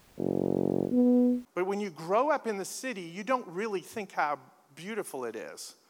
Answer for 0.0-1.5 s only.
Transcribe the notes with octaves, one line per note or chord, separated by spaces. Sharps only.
F#1
B3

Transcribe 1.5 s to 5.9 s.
But when you grow up in the city, you don't really think how beautiful it is.